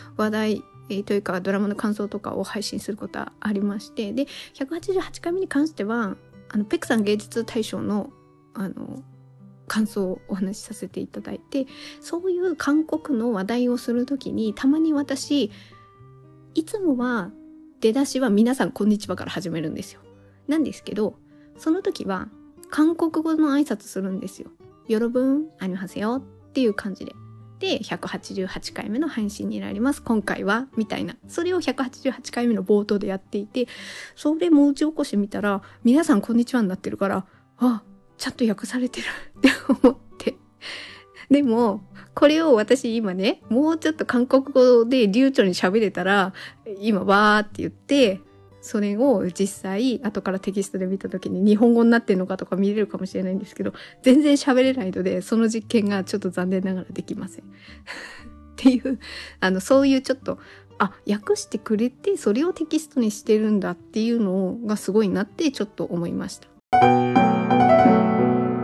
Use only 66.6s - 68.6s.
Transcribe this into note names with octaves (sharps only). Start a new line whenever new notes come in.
F#5
B2 G5
F#3 A3 G5
B2 G5
F#5
E5
F#5
F#3 A3
B2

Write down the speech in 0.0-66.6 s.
話題、えー、というかドラマの感想とかを配信することはありまして、で、188回目に関しては、あの、ペクさん芸術大賞の、あの、感想をお話しさせていただいて、そういう韓国の話題をするときに、たまに私、いつもは出だしは皆さんこんにちはから始めるんですよ。なんですけど、その時は韓国語の挨拶するんですよ。よろぶん、ありますよっていう感じで。で、188回目の配信になります。今回は、みたいな。それを188回目の冒頭でやっていて、それ文字起こし見たら、皆さんこんにちはになってるから、あ、ちゃんと訳されてるって思って。でも、これを私今ね、もうちょっと韓国語で流暢に喋れたら、今わーって言って、それを実際、後からテキストで見た時に日本語になってんのかとか見れるかもしれないんですけど、全然喋れないので、その実験がちょっと残念ながらできません。っていう、あの、そういうちょっと、あ、訳してくれて、それをテキストにしてるんだっていうのがすごいなってちょっと思いました。